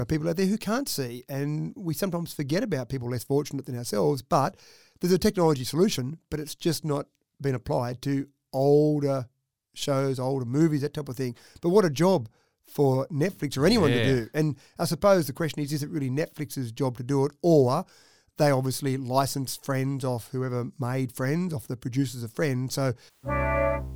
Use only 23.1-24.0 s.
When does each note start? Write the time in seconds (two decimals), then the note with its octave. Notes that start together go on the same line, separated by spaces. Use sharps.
23.26 C2 D4 C#5 E5